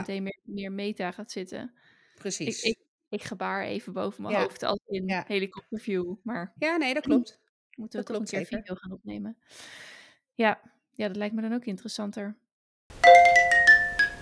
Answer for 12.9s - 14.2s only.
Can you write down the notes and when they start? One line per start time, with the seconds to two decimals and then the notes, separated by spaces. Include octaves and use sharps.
13.04 C5 F5 B6
13.15 C7
13.25 C7
13.36 B6
13.51 A#6
13.67 A6
13.99 G#6